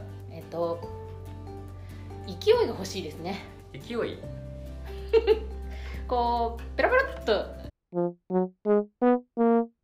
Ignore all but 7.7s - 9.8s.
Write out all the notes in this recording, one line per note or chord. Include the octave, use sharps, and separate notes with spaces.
F3
F#3
G#3
B3
A#3